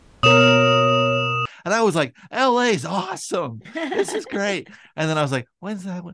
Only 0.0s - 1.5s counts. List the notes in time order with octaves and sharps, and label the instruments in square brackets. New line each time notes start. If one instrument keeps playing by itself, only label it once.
[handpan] B2 A#4 [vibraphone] C#5 [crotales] D#6 E7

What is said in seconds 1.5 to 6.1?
and I was like, "LA's awesome. This is great." and then I was like, "When's that?